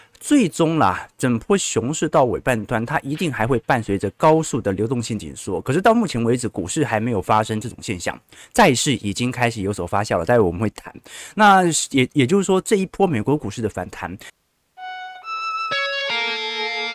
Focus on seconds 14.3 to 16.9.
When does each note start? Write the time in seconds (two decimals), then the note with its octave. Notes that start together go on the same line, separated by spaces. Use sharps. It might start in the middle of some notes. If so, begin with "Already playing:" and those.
14.80 F#5
15.25 E6
15.72 C#5
16.10 A4 F5 A#5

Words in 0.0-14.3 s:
最终啦，整波熊市到尾半段，它一定还会伴随着高速的流动性紧缩。可是到目前为止，股市还没有发生这种现象，债市已经开始有所发酵了。待会我们会谈。那也也就是说，这一波美国股市的反弹，